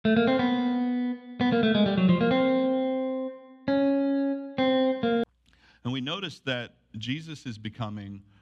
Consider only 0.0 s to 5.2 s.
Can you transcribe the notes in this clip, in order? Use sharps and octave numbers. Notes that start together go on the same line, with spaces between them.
A3
A#3
C4
B3
B3
A#3
A3
G#3
G3
F#3
F3
A#3
C4
C#4
C4
A#3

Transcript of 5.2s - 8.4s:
And we notice that Jesus is becoming